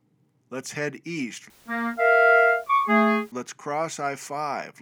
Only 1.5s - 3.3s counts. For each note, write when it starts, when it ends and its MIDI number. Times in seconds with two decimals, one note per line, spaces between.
1.68 1.90 58
1.99 2.57 70
1.99 2.57 76
1.99 2.57 77
2.69 2.82 85
2.69 2.82 86
2.88 3.19 57
2.88 3.19 68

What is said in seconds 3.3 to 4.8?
Let's cross I 5.